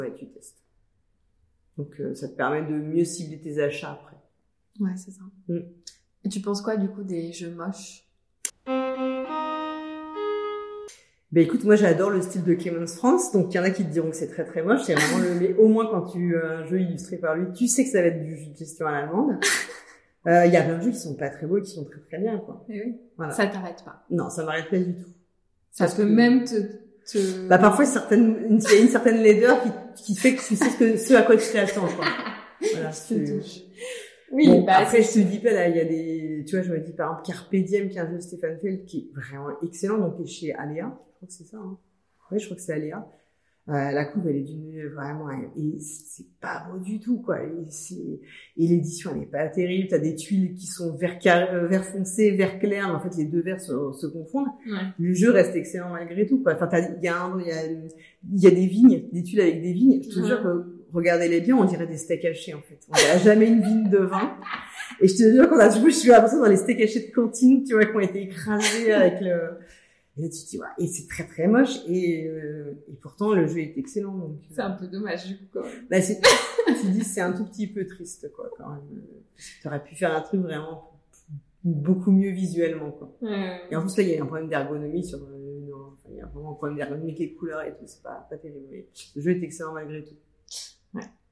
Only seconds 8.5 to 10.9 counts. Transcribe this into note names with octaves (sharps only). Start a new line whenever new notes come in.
C4
C4
D#4
G#4